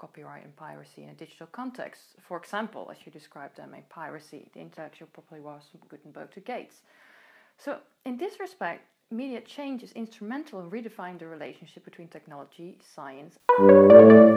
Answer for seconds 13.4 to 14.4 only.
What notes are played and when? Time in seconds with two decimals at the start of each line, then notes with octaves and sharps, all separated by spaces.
13.49 B4
13.59 G2
13.69 C#5
13.90 A2 D5
13.99 C#5
14.10 D5